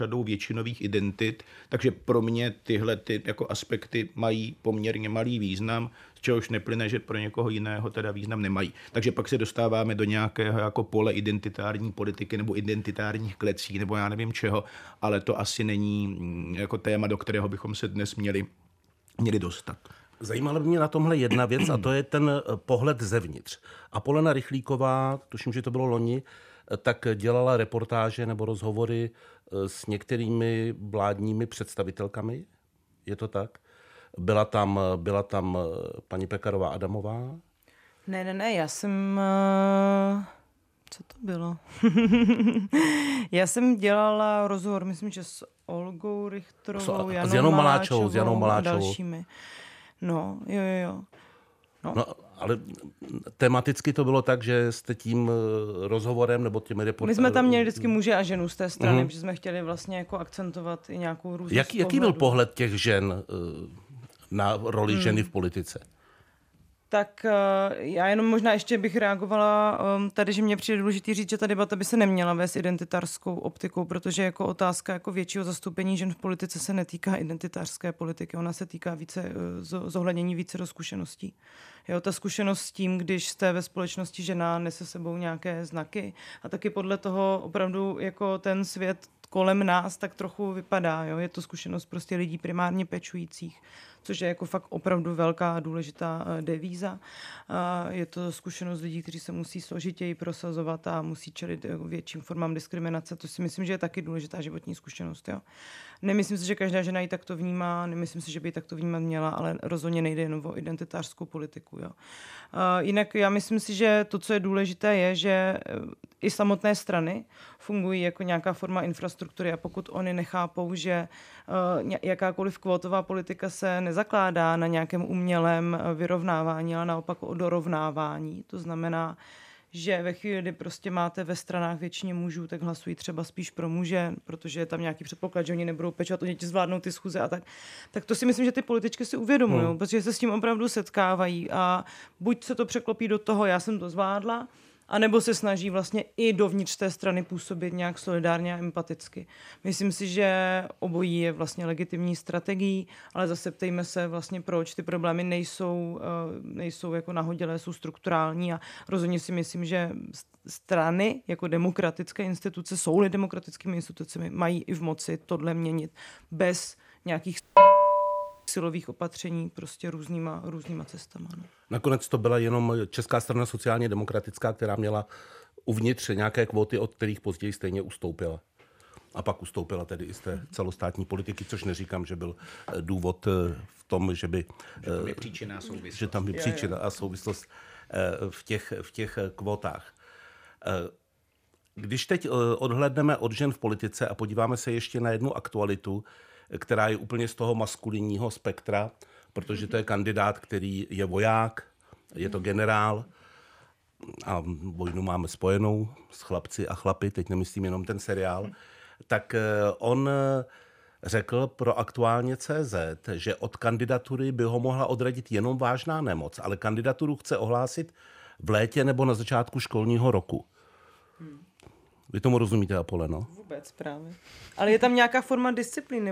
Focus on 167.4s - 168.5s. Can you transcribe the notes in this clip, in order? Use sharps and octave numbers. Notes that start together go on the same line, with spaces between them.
D5 B5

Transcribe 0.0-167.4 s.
řadou většinových identit, takže pro mě tyhle ty jako aspekty mají poměrně malý význam z čehož neplyne, že pro někoho jiného teda význam nemají. Takže pak se dostáváme do nějakého jako pole identitární politiky nebo identitárních klecí nebo já nevím čeho, ale to asi není mm, jako téma, do kterého bychom se dnes měli, měli dostat. Zajímala by mě na tomhle jedna věc a to je ten eh, pohled zevnitř. Apolena Rychlíková, tuším, že to bylo loni, eh, tak dělala reportáže nebo rozhovory eh, s některými vládními představitelkami. Je to tak? Byla tam, byla tam paní Pekarová Adamová? Ne, ne, ne, já jsem... Co to bylo? já jsem dělala rozhovor, myslím, že s Olgou Richterovou, Janou, s Janou Maláčovou, s Janou Maláčovou. a dalšími. No, jo, jo, jo. No. no, ale tematicky to bylo tak, že jste tím eh, rozhovorem nebo těmi reportáři... My jsme tam měli vždycky muže a ženu z té strany, mm-hmm. protože jsme chtěli vlastně jako akcentovat i nějakou různost Jak, Jaký byl pohled těch žen na roli hmm. ženy v politice? Tak eh, já jenom možná ještě bych reagovala ehm, tady, že mě přijde důležitý říct, že ta debata by se neměla vést identitářskou optikou, protože jako otázka jako většího zastoupení žen v politice se netýká identitářské politiky, ona se týká více eh, zohlednění více do zkušeností. Jo, ta zkušenost s tím, když jste ve společnosti žena, nese sebou nějaké znaky a taky podle toho opravdu jako ten svět kolem nás tak trochu vypadá. Jo? Je to zkušenost prostě lidí primárně pečujících což je jako fakt opravdu velká a důležitá eh, devíza. Je to zkušenost lidí, kteří se musí složitěji prosazovat a musí čelit eh, větším formám diskriminace. To si myslím, že je taky důležitá životní zkušenost. Jo. Nemyslím si, že každá žena ji takto vnímá, nemyslím si, že by ji takto vnímat měla, ale rozhodně nejde jen o identitářskou politiku. Jo. Jinak já myslím si, že to, co je důležité, je, že eh, i samotné strany fungují jako nějaká forma infrastruktury a pokud oni nechápou, že jakákoliv kvotová politika se nez nezakládá na nějakém umělém eh, vyrovnávání, ale naopak o dorovnávání. To znamená, že ve chvíli, kdy prostě máte ve stranách většině mužů, tak hlasují třeba spíš pro muže, protože je tam nějaký předpoklad, že oni nebudou pečovat, oni zvládnou ty schůze a tak. Tak to si myslím, že ty političky si uvědomují, hmm. protože se s tím opravdu setkávají a buď se to překlopí do toho, já jsem to zvládla, a nebo se snaží vlastně i dovnitř té strany působit nějak solidárně a empaticky. Myslím si, že obojí je vlastně legitimní strategií, ale zase ptejme se vlastně, proč ty problémy nejsou, eh, nejsou jako nahodilé, jsou strukturální a rozhodně si myslím, že strany jako demokratické instituce, jsou-li demokratickými institucemi, mají i v moci tohle měnit bez nějakých